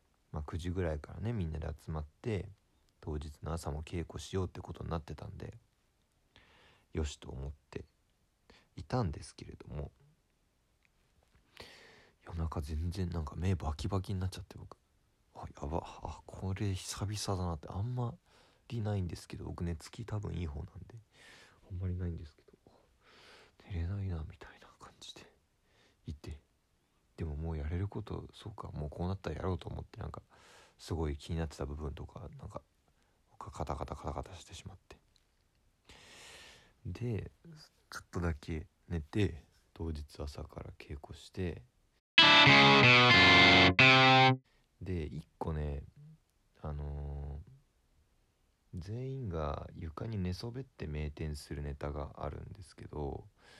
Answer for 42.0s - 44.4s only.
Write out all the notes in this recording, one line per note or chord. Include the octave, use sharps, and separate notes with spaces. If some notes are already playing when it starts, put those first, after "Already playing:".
D4 E4
C#3 G#3
B2
F#2 F4
C3